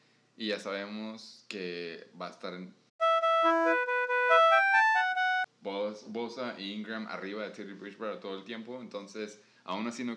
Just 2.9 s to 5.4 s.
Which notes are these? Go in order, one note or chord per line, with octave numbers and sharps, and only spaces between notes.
E5
E5
E4
B4
B4
B4
E5
G5
A5
F#5
F#5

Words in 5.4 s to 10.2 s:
Bos- Bosa y Ingram arriba de Teddy Bridgewater todo el tiempo, entonces aún así no